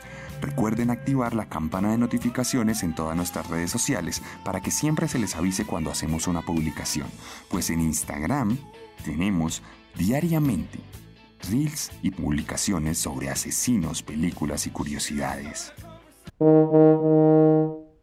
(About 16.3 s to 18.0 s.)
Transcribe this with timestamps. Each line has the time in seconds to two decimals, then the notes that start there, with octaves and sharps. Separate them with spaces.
16.40 D#3
16.71 D#3
17.01 D#3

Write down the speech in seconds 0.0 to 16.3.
Recuerden activar la campana de notificaciones en todas nuestras redes sociales para que siempre se les avise cuando hacemos una publicación, pues en Instagram tenemos diariamente reels y publicaciones sobre asesinos, películas y curiosidades.